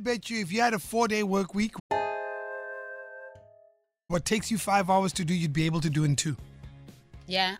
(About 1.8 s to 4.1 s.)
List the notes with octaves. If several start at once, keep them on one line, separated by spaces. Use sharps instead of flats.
G#4 C5 D#5 E5 A5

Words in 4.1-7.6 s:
what takes you five hours to do, you'd be able to do in two. Yeah,